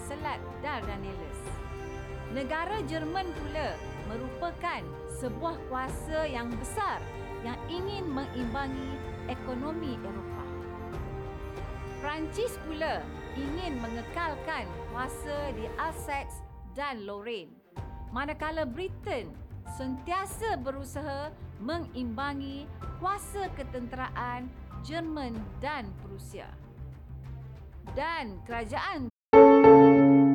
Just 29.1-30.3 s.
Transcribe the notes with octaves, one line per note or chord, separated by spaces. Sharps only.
C#4 A4
C#3 A4
C#3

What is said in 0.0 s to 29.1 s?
Selat Dardanelles. Negara Jerman pula merupakan sebuah kuasa yang besar yang ingin mengimbangi ekonomi Eropah. Perancis pula ingin mengekalkan kuasa di Alsace dan Lorraine. Manakala Britain sentiasa berusaha mengimbangi kuasa ketenteraan Jerman dan Prusia. Dan kerajaan